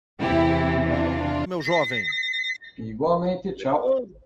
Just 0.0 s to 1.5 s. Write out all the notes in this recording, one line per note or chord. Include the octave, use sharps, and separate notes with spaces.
E2 C3 E3 E4 G4
D4 F4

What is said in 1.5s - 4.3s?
meu jovem. Igualmente, tchau.